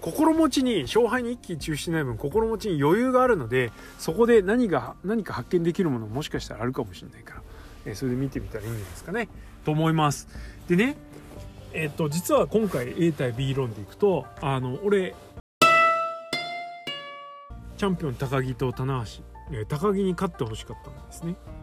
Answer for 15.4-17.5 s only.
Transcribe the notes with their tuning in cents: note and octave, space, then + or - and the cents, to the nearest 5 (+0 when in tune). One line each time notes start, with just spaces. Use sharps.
E5 +5
F5 -5
C#5 +45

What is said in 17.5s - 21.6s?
チャンピオン高木と棚橋、高木に勝ってほしかったんですね。